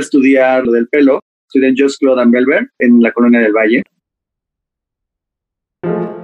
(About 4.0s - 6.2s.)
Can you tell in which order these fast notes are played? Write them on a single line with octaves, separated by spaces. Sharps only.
F3 G#3 A3